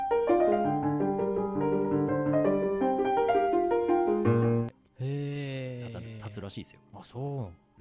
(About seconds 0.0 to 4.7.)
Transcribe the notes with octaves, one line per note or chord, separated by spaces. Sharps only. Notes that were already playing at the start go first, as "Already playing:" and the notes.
Already playing: G5
A#4
F4 D5
D#5
G#3 F5
D3 G5
D3 G#5
G3 G5
G3 A#4
G3 G#4
D3
A#4
G3
A#4
D3
D3 C5
D3
D#5
G3 D5
G3
C4 G5
G4
G5
A#4
F5
G4
F4
A#4
F4 G5
G#3
A#2
A#2